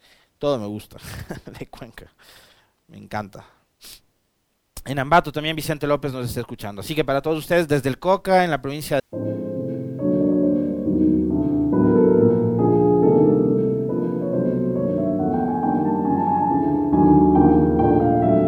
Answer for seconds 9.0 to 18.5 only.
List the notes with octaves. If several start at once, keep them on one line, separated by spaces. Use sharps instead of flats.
A2 F3 G#3 C4 C5
C3 E3 A3
D2 D3 F#3 A#3 C#5
D5
C#5
D2 D3 G3 A#3 C5
D#2 D#3 F#3 B3
D2 C3 E3
A2 F#3 B3 B4
A#4
A4
A#4
A#2 F3 A#3
D2 C#3 F3 G#4
C3 D#3 G3 A#3 D4 A4
C3 E3 A3
C3 F3 A#3 D4 B4
C#5
C2 B2 F#3 A3 C4 C5
G2 D#3 F#3 A#3 C#5
E5
E2 C#3 F3 A3 F#5
G5
G#5
F#2 D#3 G3 A#3 D4 G5
A5
F#2 C#3 F3 G#5
A5
G#5
A5
D2 C#3 E3
D#2 D3 F#3 G#5
D#2 C#3 F3 A#3 G5
A#2 F3 A3 D4 G5
F5
F2 D3 F#3 A3 E5